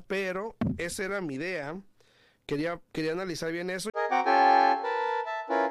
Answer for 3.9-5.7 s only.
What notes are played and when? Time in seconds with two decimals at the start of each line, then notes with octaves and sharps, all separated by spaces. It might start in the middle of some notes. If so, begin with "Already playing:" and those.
3.96 G#4 A#4 D#5
4.11 C4 F#4 F#5 G5 A#5 D6
4.26 C#4 F4 G4 A4 G5 G#5
4.83 A#4 B4 A5
5.26 E5 A5
5.49 C#4 E4 F4 A#4 B4